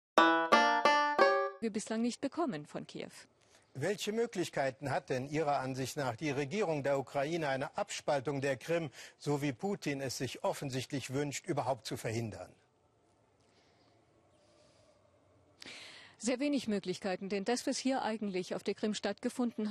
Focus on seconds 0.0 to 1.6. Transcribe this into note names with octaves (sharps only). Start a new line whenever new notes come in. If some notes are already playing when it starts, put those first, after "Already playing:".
E3
A#3 D4
D4
G4 C#5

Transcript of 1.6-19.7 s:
wir bislang nicht bekommen von Kiew. Welche Möglichkeiten hat denn Ihrer Ansicht nach die Regierung der Ukraine, eine Abspaltung der Krim, so wie Putin es sich offensichtlich wünscht, überhaupt zu verhindern? Sehr wenig Möglichkeiten, denn das, was hier eigentlich auf der Krim stattgefunden